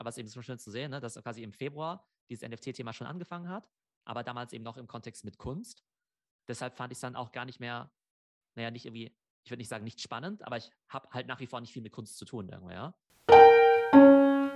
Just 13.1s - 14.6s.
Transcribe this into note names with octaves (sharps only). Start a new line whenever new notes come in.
A#4 G5
C#4